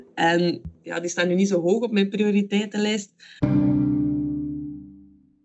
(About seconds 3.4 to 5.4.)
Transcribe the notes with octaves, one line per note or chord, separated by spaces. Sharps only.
D2 C3 G3 D4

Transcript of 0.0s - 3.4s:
En ja, die staan nu niet zo hoog op mijn prioriteitenlijst.